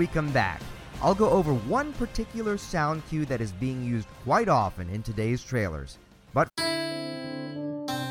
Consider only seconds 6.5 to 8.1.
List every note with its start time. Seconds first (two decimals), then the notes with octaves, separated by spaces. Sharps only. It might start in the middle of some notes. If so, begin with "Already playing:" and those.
6.58 D3 E4
6.91 C4
7.24 D3
7.56 D4
7.88 C3 C4